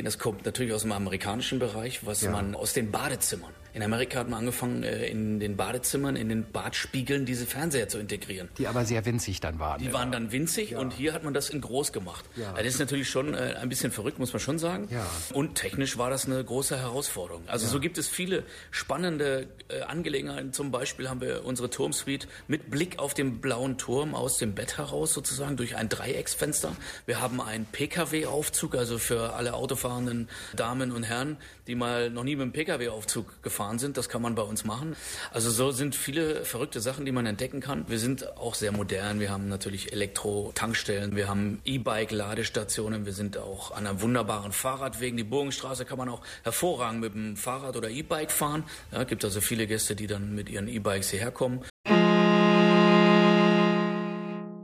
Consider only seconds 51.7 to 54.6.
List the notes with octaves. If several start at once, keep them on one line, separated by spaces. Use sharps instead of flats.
F3 G#3